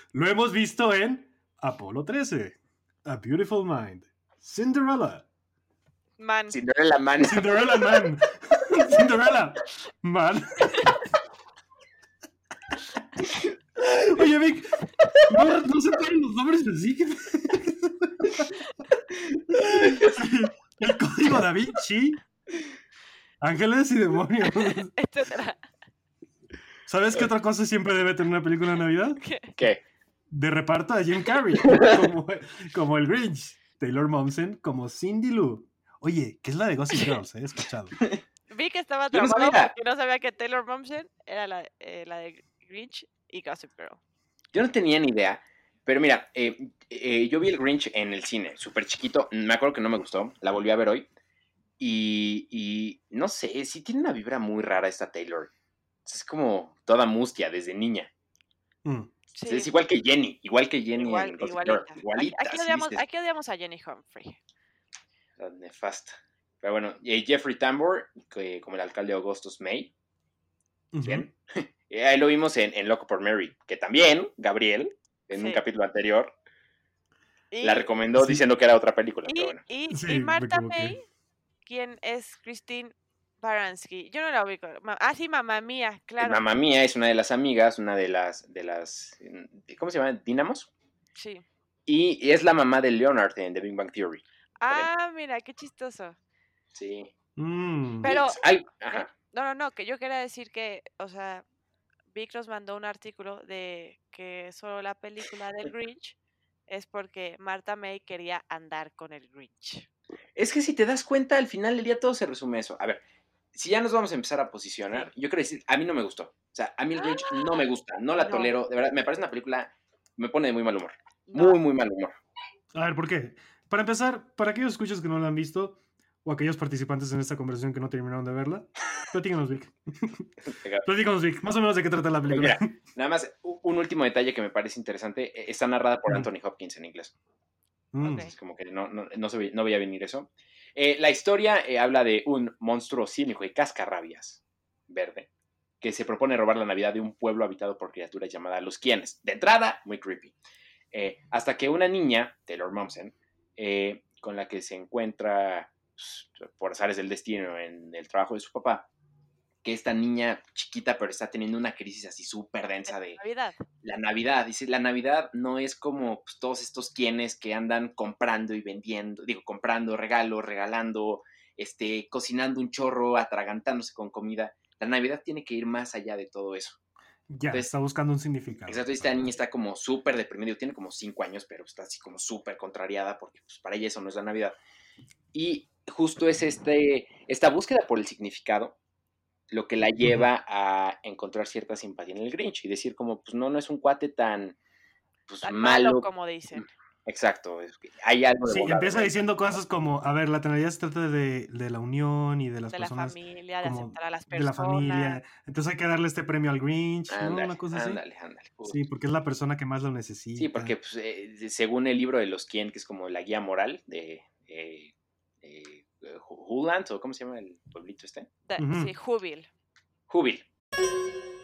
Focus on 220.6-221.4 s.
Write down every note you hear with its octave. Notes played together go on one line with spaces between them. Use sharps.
C#5
F#4
C5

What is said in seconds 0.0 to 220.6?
Lo hemos visto en Apolo 13, A Beautiful Mind, Cinderella, Man. Cinderella Man. Cinderella Man, Cinderella Man. Oye, Vic, no, no se ponen los nombres así. El código da Vinci, Ángeles y demonios. etcétera. ¿Sabes qué otra cosa siempre debe tener una película de Navidad? ¿Qué? de reparto a Jim Carrey como, como el Grinch, Taylor Momsen como Cindy Lou. Oye, ¿qué es la de Gossip Girls? eh? He escuchado. Vi que estaba Yo no porque no sabía que Taylor Momsen era la, eh, la de Grinch y Gossip Girl. Yo no tenía ni idea, pero mira, eh, eh, yo vi el Grinch en el cine, súper chiquito, me acuerdo que no me gustó, la volví a ver hoy, y, y no sé, sí tiene una vibra muy rara esta Taylor. Es como toda mustia desde niña. Mm. Sí, Es igual que Jenny, igual que Jenny igual, en igualita. Igualita, Aquí, odiamos, aquí odiamos a Jenny Humphrey. está nefasta. Pero bueno, y Jeffrey Tambor, que, como el alcalde Augustus May. Y ahí lo vimos en, en Loco por Mary, que también, Gabriel, en un capítulo anterior, Y, la recomendó Sí. diciendo que era otra película, y, pero bueno. y- Sí, y me Marta. May, quien es Christine Baranski. Yo no la ubico. Ah, sí, mamá mía, claro. Mamá mía es una de las amigas, una de las, de las, ¿cómo se llama? Dinamos. Sí. Y, es la mamá de Leonard en The Big Bang Theory. Ah, mira, qué chistoso. Sí. Mm. Pero- Ay, ajá. No, no, no, que yo quería decir que, o sea, Vic nos mandó un artículo de que solo la película del Grinch es porque Marta May quería andar con el Grinch. Es que si te das cuenta, al final del día todo se resume a eso. A ver, si ya nos vamos a empezar a posicionar, yo quiero decir, a mí no me gustó. O sea, a mí el Grinch no me gusta, no la No. tolero. De verdad, me parece una película, me pone de muy mal humor. No, Muy, muy mal humor. A ver, ¿por qué? Para empezar, para aquellos escuchas que no la han visto, o aquellos participantes en esta conversación que no terminaron de verla, platícanos, Vic. platícanos, Vic. Más o menos de qué trata la película. Mira, nada más, un último detalle que me parece interesante. eh, Está narrada por. Anthony Hopkins en inglés. Mm. Ok. Es como que no, no, no, se no veía venir eso. Eh, la historia eh, habla de un monstruo cínico y cascarrabias verde que se propone robar la Navidad de un pueblo habitado por criaturas llamadas los quienes. De entrada, muy creepy. Eh, hasta que una niña, Taylor Momsen, con la que se encuentra pues, por azares del destino en el trabajo de su papá, que esta niña chiquita pero está teniendo una crisis así súper densa de, Navidad. la Navidad. Dice, la Navidad no es como pues, todos estos quienes que andan comprando y vendiendo, digo, comprando regalos, regalando, este, cocinando un chorro, atragantándose con comida. La Navidad tiene que ir más allá de todo eso. Ya, Entonces- está buscando un significado. Exacto, esta niña está como súper deprimida, tiene como cinco años, pero está así como súper contrariada porque pues, para ella eso no es la Navidad. Y justo es este, esta búsqueda por el significado lo que la lleva a encontrar cierta simpatía en el Grinch y decir como, pues no, no es un cuate tan, pues, Tan malo, malo. como dicen. Exacto, hay algo de Sí, empieza diciendo cosas como, a ver, la Navidad se trata de, de la unión y de las De la personas, familia, de aceptar a las de la personas. familia. Entonces hay que darle este premio al Grinch, ¿no? Ándale, Una cosa así. ándale, ándale. Sí, porque es la persona que más lo necesita. Sí, porque pues, eh, según el libro de los quien, que es como la guía moral de eh, eh, Huland, o cómo se llama el pueblito este. Sí, Jubil. Jubil,